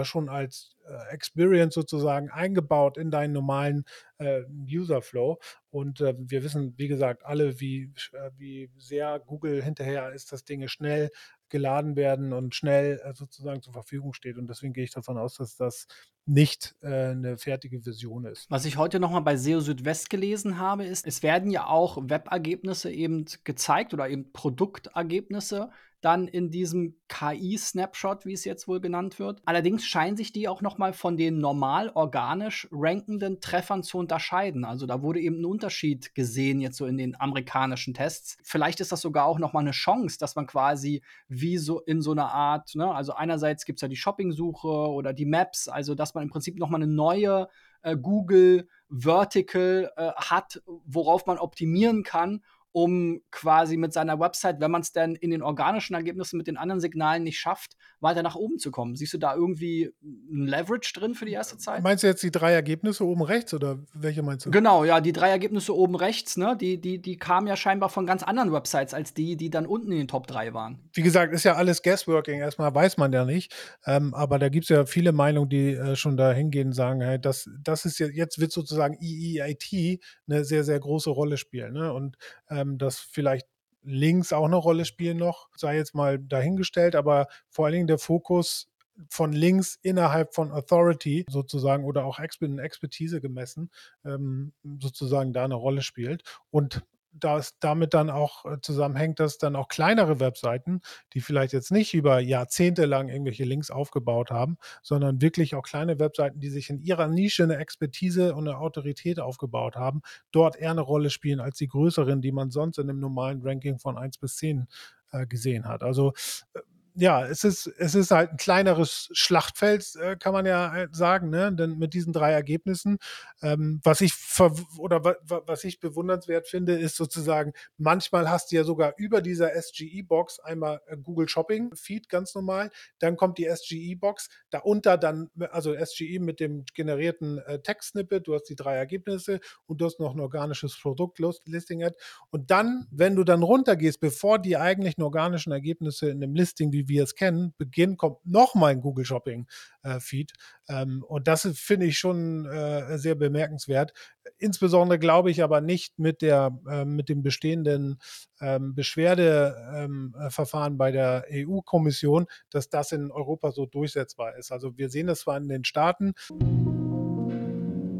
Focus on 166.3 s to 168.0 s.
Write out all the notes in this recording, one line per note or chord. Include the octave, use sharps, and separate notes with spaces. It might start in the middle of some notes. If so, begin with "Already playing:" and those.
Already playing: F3 D#4
B2 F3
D#4
F3
A#3
F3
F#2